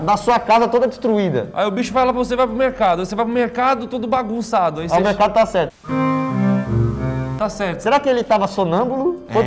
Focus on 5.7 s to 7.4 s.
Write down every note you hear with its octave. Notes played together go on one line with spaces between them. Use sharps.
D#3 C4
C3 G3
C#2 A#2
C3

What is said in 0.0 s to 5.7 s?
da sua casa toda destruída. Aí o bicho pra você, vai pro mercado. Você vai pro mercado todo bagunçado. Aí o mercado tá certo.